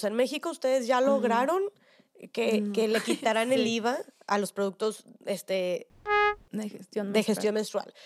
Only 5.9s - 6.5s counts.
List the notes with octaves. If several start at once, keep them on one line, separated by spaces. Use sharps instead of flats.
G#4